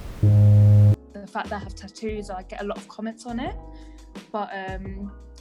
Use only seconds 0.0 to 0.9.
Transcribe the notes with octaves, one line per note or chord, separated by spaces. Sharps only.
G#2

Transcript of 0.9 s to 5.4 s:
the fact that I have tattoos, I get a lot of comments on it. But um,